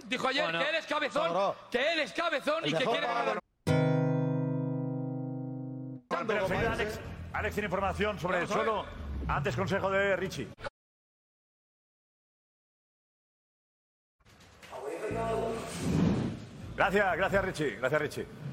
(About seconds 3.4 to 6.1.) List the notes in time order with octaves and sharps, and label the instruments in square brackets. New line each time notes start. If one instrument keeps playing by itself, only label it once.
[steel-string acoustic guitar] C3 D#3 B4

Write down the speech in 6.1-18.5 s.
pero Champions. Alex, Alex tiene información sobre el. Cholo. Antes consejo de Richie. Gracias, gracias Richie, gracias Richie.